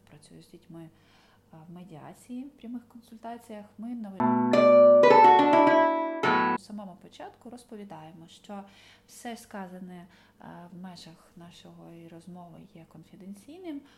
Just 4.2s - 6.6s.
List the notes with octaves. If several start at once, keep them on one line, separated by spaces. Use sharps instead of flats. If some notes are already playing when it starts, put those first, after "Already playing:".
Already playing: B2 A3
D5
B4
A4
F#4
D4
E4
E4
A2 F#3 B3 A4